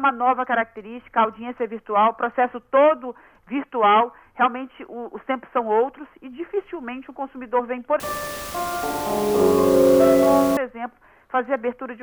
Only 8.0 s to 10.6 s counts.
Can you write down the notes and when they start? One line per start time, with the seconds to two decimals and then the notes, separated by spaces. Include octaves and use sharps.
8.03 D5
8.54 F4
8.83 D3
9.06 G#3
9.34 F#2
9.58 C5
10.00 E5
10.22 C#4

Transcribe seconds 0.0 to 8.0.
uma nova característica, a audiência virtual, processo todo virtual, realmente o, os tempos são outros e dificilmente o consumidor vem, por